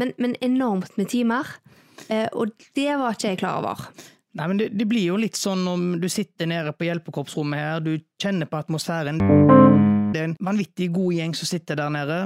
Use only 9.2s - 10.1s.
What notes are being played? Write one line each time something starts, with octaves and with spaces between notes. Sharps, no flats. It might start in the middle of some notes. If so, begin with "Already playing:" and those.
Already playing: G2
D3
G#2 C4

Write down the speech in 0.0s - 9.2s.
Men, men enormt med timer. Eh, og det var ikke jeg klar over. Nei, men det, det blir jo litt sånn om du sitter nede på hjelpekorpsrommet her, du kjenner på atmosfæren.